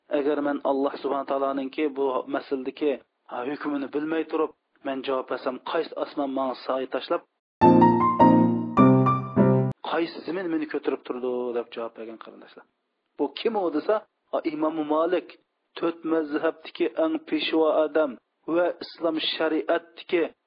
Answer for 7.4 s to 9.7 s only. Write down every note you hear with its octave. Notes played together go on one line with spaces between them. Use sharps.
A#2 F3 C4 D#4 A5
A#5
C6
A#2 F3 C4 D#4 A#5
C3 G3 C4 D6
D6
C3 G3 C4